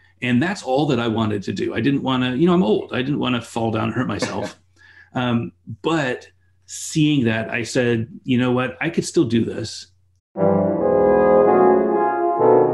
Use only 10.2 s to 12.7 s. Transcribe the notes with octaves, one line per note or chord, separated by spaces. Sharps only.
G2 E3 F3 G3
B1 E2 G#3 B3 G#4 C5
F#3 A3 C#4 F4 F#4 G#4
F4 G#4
B2 D#3 C4 D4 A4